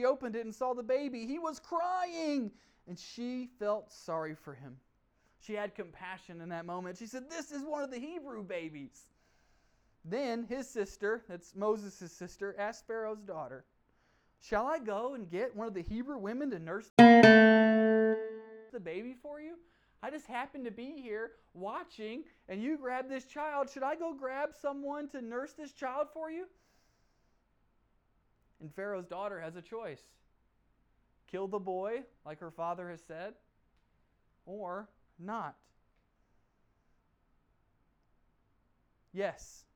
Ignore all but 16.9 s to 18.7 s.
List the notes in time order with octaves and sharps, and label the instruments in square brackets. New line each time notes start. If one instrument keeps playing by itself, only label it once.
[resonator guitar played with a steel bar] A#3
A3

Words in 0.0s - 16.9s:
opened it and saw the baby. He was crying, and she felt sorry for him. She had compassion in that moment. She said, This is one of the Hebrew babies. Then his sister, that's Moses' sister, asked Pharaoh's daughter, Shall I go and get one of the Hebrew women to nurse